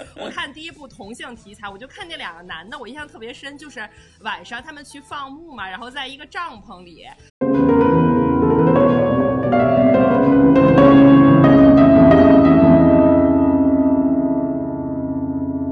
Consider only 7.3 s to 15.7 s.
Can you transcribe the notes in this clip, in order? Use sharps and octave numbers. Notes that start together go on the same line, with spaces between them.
C#3 C5
E2 B4
A#4
E3 B4
E2
C#3
E2
E3 A4
A#4
E2 B4
C5
B2 C#5
B2
D5
C2
C#5
C2
B2 D5
F5
B2 E5
C2 D5
C2 C5
C#3 B4
C#2 B4
E3
C5
C#2
C5
C#3 C#5
C#2
E3
C#2
C#3 D#5
F2
E3 E5
F2
C#3 D#5
F2
E3 E5
F2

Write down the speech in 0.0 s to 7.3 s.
我看第一部同性题材，我就看那两个男的，我印象特别深，就是晚上他们去放牧嘛，然后在一个帐篷里。